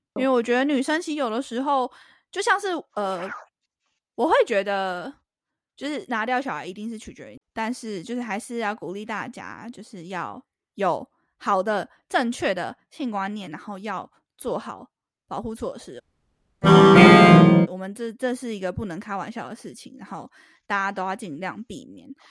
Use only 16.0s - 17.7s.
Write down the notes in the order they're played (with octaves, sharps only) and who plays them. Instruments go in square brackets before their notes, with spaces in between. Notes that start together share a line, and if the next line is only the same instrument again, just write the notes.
[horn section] F#2 B2 G3 [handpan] E3 B3
[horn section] A2 C3 F3 [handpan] D#3 F#3 G#3
[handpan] E3 F#3 D#4